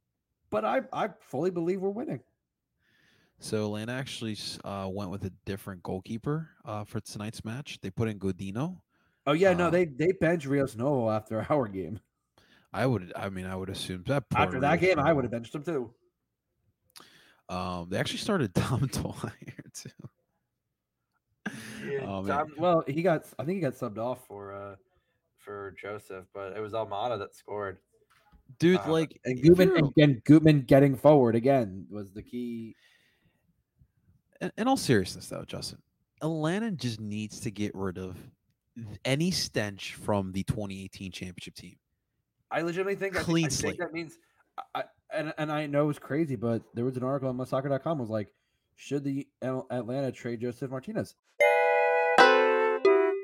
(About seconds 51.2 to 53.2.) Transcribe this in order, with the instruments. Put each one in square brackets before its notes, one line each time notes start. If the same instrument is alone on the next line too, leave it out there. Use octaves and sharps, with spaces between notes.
[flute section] B4 E5 G#5 [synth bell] D5 C7
[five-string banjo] C4 B4 [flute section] F#4 A4 C5
[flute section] E4 F#4 [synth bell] G4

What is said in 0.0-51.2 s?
but I I fully believe we're winning. So Atlanta actually uh, went with a different goalkeeper uh, for tonight's match. They put in Godino. Oh yeah, no, Uh, they they bench Rios Novo after our game. I would, I mean, I would assume that poor After that Rios game, I would have benched him too. Um, they actually started Dom here too. Oh, man. Dom- well, he got I think he got subbed off for uh for Josef, but it was Almada that scored. Dude, Uh, like and Gutman you're- and again, Gutman getting forward again was the key. in, in all seriousness though, Justin, Atlanta just needs to get rid of any stench from the 2018 championship team. I legitimately think I, Clean I think slate. that means I, I, and and I know it's crazy, but there was an article on MLSsoccer.com was like, should the Atlanta trade Josef Martinez?